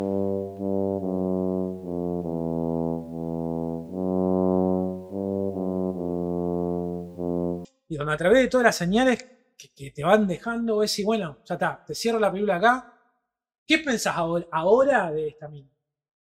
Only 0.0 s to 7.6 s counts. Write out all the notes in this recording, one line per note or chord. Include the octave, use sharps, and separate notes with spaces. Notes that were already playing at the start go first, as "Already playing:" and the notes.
Already playing: G2
G2
F#2
F2
E2
E2
F#2
G2
F#2
F2
F2